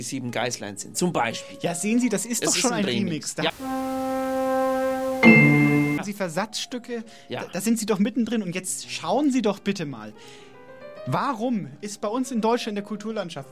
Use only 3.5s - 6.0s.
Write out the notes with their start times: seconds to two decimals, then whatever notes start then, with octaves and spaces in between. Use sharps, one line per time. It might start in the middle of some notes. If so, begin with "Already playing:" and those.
3.60 C4
5.23 D3 E3 A3 A#3 C7 E7